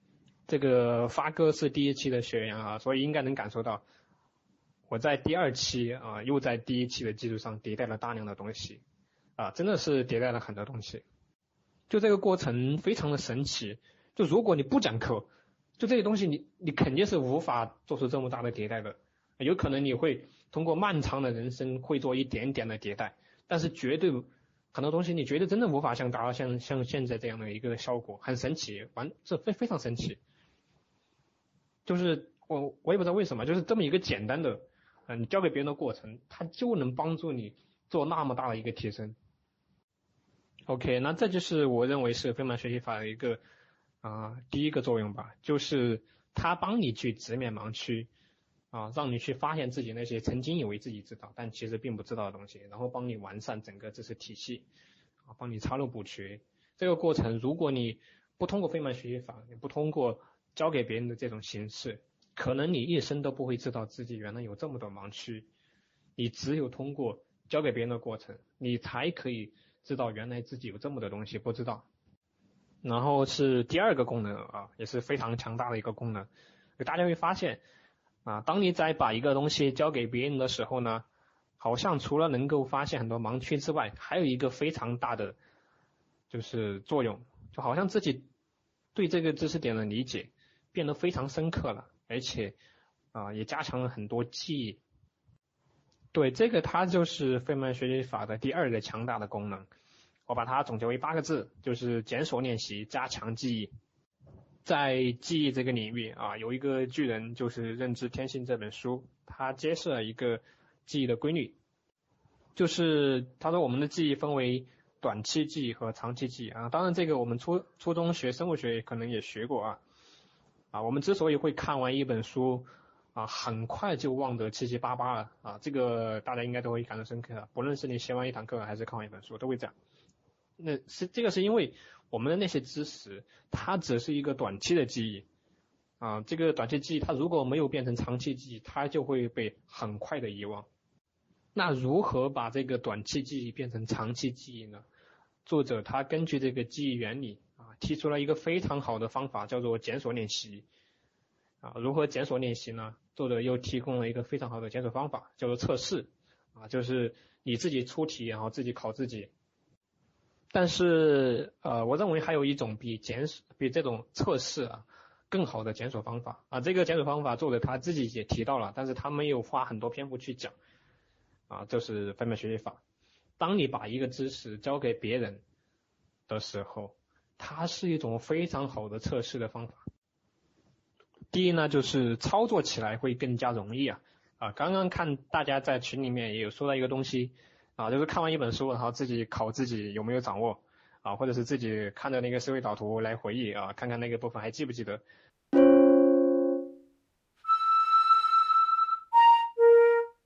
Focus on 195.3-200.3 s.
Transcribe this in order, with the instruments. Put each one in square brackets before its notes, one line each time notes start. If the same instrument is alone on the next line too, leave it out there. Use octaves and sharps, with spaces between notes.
[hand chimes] C#4 F4 C5 C#5
[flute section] E6
A#5
A#4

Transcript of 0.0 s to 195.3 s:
这个发哥是第一期的学员啊，所以应该能感受到。我在第二期啊，又在第一期的基础上迭代了大量的东西，啊，真的是迭代了很多东西。就这个过程非常的神奇。就如果你不讲课，就这些东西你你肯定是无法做出这么大的迭代的。有可能你会通过漫长的人生会做一点点的迭代，但是绝对很多东西你觉得真的无法像达到像像现在这样的一个效果，很神奇，完这非非常神奇。就是我我也不知道为什么，就是这么一个简单的。嗯，你教给别人的过程，它就能帮助你做那么大的一个提升。OK，那这就是我认为是费曼学习法的一个 啊第一个作用吧，就是它帮你去直面盲区啊，让你去发现自己那些曾经以为自己知道但其实并不知道的东西，然后帮你完善整个知识体系啊，帮你查漏补缺。这个过程，如果你不通过费曼学习法，你不通过教给别人的这种形式。可能你一生都不会知道自己原来有这么多盲区，你只有通过教给别人的过程，你才可以知道原来自己有这么多东西不知道。然后是第二个功能啊，也是非常强大的一个功能。大家会发现啊，当你在把一个东西交给别人的时候呢，好像除了能够发现很多盲区之外，还有一个非常大的就是作用，就好像自己对这个知识点的理解变得非常深刻了。而且啊，也加强了很多记忆。对，这个它就是费曼学习法的第二个强大的功能。我把它总结为八个字，就是检索练习，加强记忆。在记忆这个领域啊，有一个巨人，就是《认知天性》这本书，它揭示了一个记忆的规律，就是他说我们的记忆分为短期记忆和长期记忆啊。当然，这个我们初初中学生物学可能也学过啊。啊，我们之所以会看完一本书啊，很快就忘得七七八八了啊，这个大家应该都会感到深刻的。不论是你学完一堂课还是看完一本书，都会这样。那是这个是因为我们的那些知识，它只是一个短期的记忆啊，这个短期记忆它如果没有变成长期记忆，它就会被很快的遗忘。那如何把这个短期记忆变成长期记忆呢？作者他根据这个记忆原理。啊，提出了一个非常好的方法，叫做检索练习。啊，如何检索练习呢？作者又提供了一个非常好的检索方法，叫做测试。啊，就是你自己出题，然后自己考自己。但是，呃，我认为还有一种比检索、比这种测试啊更好的检索方法。啊，这个检索方法作者他自己也提到了，但是他没有花很多篇幅去讲。啊，就是分别学习法。当你把一个知识交给别人的时候，它是一种非常好的测试的方法。第一呢，就是操作起来会更加容易啊啊！刚刚看大家在群里面也有说到一个东西啊，就是看完一本书，然后自己考自己有没有掌握啊，或者是自己看着那个思维导图来回忆啊，看看那个部分还记不记得。